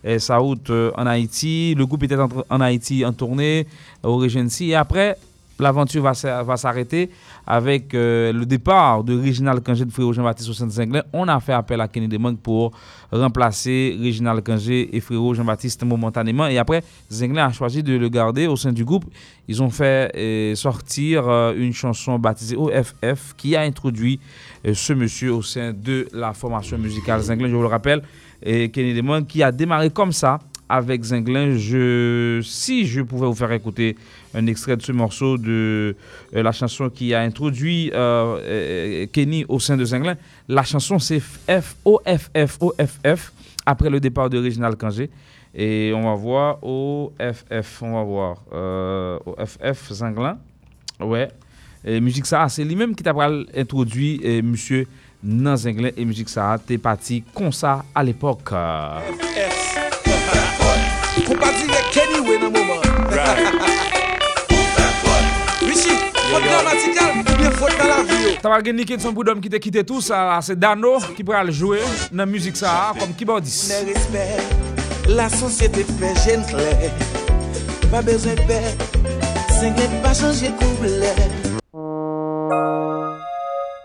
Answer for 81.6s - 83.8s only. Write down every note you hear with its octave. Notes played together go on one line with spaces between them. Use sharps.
D#3
C#5 F5 D#6